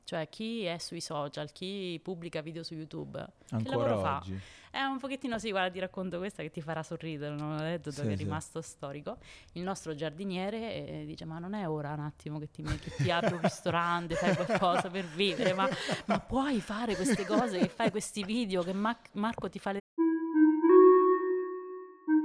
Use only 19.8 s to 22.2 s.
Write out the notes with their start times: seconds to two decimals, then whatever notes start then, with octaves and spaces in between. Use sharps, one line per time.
19.98 E4
20.33 D#4
20.62 E4
20.69 F#4
22.07 D#4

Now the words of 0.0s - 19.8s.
Cioè chi è sui social, chi pubblica video su YouTube, Ancora che lavoro oggi. fa? È un pochettino sì, guarda, ti racconto questa che ti farà sorridere, un aneddoto Sì, che è sì. rimasto storico. Il nostro giardiniere eh, dice, ma non è ora un attimo che ti, che ti apri un ristorante, fai qualcosa per vivere, ma, ma puoi fare queste cose, che fai questi video, che Ma- Marco ti fa le